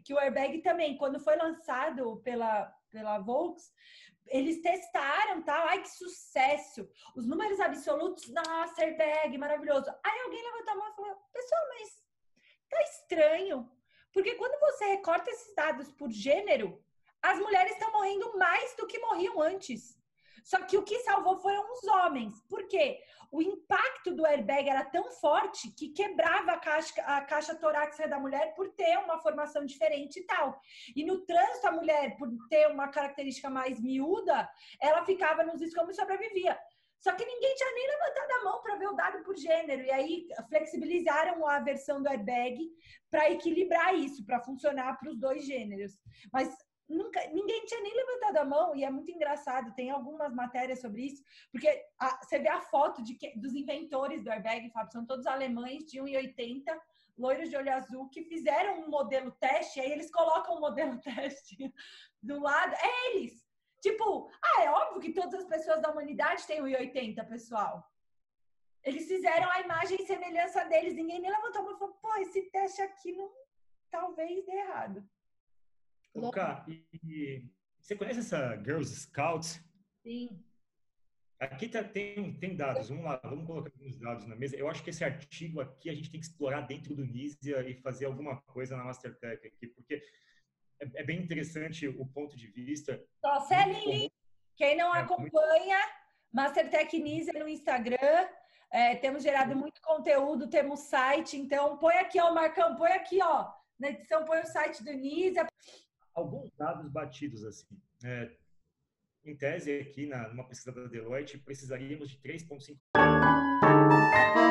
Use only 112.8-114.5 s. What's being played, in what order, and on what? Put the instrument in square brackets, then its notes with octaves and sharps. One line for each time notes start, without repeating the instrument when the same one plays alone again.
[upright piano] D#2 G#6 [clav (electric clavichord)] D4 C#5 [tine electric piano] A4
[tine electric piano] C#4 [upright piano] B5 F#6
[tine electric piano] D3 G#3 D#4 [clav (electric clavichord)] G4 A4 C#5
[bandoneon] A5 [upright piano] A#5
[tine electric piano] D#5 C6 [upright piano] A#6 C7
[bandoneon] A#3 E4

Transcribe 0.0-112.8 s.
Que o airbag também, quando foi lançado pela, pela Volks, eles testaram, tá? Ai, que sucesso! Os números absolutos, nossa, airbag, maravilhoso. Aí alguém levantou a mão e falou: pessoal, mas tá estranho. Porque quando você recorta esses dados por gênero, as mulheres estão morrendo mais do que morriam antes. Só que o que salvou foram os homens. Por quê? O impacto do airbag era tão forte que quebrava a caixa, a caixa torácica da mulher por ter uma formação diferente e tal. E no trânsito, a mulher, por ter uma característica mais miúda, ela ficava nos escombros e sobrevivia. Só que ninguém tinha nem levantado a mão para ver o dado por gênero. E aí flexibilizaram a versão do airbag para equilibrar isso, para funcionar para os dois gêneros. Mas nunca, ninguém tinha nem levantado a mão e é muito engraçado. Tem algumas matérias sobre isso, porque a, você vê a foto de que, dos inventores do airbag, Fábio, são todos alemães de 1,80, loiros de olho azul, que fizeram um modelo teste, aí eles colocam o um modelo teste do lado. É eles! Tipo, ah, é óbvio que todas as pessoas da humanidade têm 1,80, pessoal. Eles fizeram a imagem e semelhança deles, ninguém nem levantou a mão e falou, pô, esse teste aqui não talvez dê errado. Luca, você conhece essa Girls Scout? Sim. Aqui tá, tem, tem dados, vamos lá, vamos colocar alguns dados na mesa. Eu acho que esse artigo aqui a gente tem que explorar dentro do Nisia e fazer alguma coisa na Mastertech aqui, porque é, é bem interessante o ponto de vista. Só Celine, quem não é, acompanha, muito... Mastertech Nisia no Instagram, é, temos gerado muito conteúdo, temos site, então põe aqui, ó, Marcão, põe aqui, ó, na edição põe o site do Nisia alguns dados batidos assim. É, em tese, aqui na, numa pesquisa da Deloitte, precisaríamos de 3,5